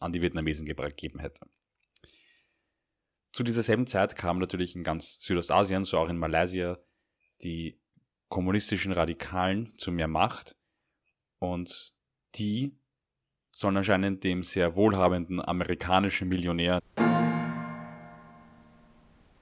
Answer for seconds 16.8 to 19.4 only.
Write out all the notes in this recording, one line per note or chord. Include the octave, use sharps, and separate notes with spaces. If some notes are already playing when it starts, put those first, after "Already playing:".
A1 D#2 A#2 F4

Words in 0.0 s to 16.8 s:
an die Vietnamesen gegeben hätte. Zu dieser selben Zeit kamen natürlich in ganz Südostasien, so auch in Malaysia, die kommunistischen Radikalen zu mehr Macht und die sollen anscheinend dem sehr wohlhabenden amerikanischen Millionär